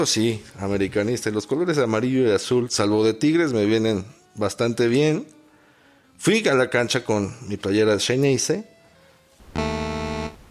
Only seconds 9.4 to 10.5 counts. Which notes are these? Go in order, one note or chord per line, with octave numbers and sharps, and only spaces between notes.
D#2 A3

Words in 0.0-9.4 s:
sí, americanista. Y los colores amarillo y azul, salvo de Tigres, me vienen bastante bien. Fui a la cancha con mi playera de Xeneize,